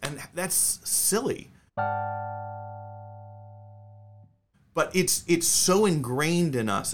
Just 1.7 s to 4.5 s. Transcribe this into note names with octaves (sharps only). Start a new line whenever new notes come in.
G#2 D5 F#5 G5 A5 F6